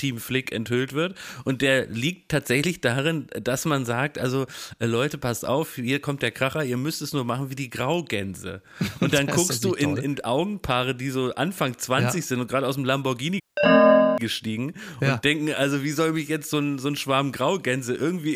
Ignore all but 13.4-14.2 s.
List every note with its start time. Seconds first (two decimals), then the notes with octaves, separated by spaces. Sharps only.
13.57 D5
13.63 F3 A3 C4 D#5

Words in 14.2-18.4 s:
gestiegen ja. und denken, also wie soll mich jetzt so ein, so ein Schwarm Graugänse irgendwie